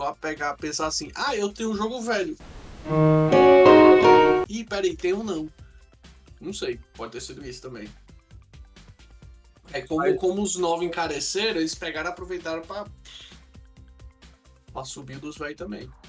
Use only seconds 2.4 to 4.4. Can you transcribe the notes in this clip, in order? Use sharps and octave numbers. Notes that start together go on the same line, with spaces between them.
D#3
C#4 F#4 D5
G#3 D#4 C5
D3 D#4 A#4